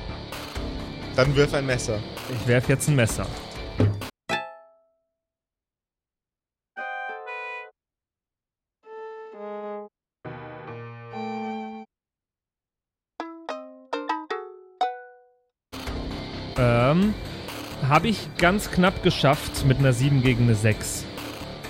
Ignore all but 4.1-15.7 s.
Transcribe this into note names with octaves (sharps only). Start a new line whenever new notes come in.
E5 G#5 A5
C5 D#5 F#5 G5
A4
B4
A4
G#3
D#2 B2
A#2
A3 G5
E4
C4 D#5
D4 A#4 C5
D#4 A5 B5
F#4 G#4 A4
B4 F#5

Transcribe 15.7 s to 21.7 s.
Ähm, habe ich ganz knapp geschafft mit einer 7 gegen eine 6.